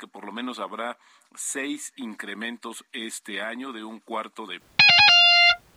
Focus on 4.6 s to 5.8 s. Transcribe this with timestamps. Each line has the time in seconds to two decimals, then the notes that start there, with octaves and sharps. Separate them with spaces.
4.80 G#5
4.90 F5
4.99 G#5
5.09 F5